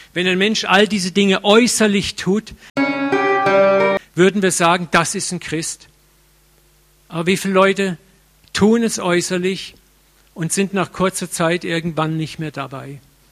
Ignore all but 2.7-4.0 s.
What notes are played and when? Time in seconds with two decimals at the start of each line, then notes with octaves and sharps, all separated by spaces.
2.77 C#4
3.12 G4
3.46 G3
3.80 A#4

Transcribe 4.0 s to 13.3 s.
würden wir sagen, das ist ein Christ. Aber wie viele Leute tun es äußerlich und sind nach kurzer Zeit irgendwann nicht mehr dabei?